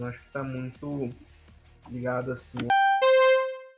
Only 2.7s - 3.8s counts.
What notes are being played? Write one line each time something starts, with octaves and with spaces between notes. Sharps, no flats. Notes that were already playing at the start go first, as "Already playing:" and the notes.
Already playing: G5
C5